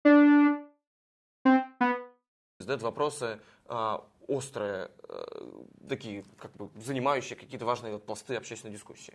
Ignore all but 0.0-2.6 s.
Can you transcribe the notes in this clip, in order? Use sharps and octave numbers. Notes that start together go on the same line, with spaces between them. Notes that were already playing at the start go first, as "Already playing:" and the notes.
D4
C4
B3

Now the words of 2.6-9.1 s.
задает вопросы э, острые, э, такие, как бы, занимающие какие-то важные вот, пласты общественной дискуссии.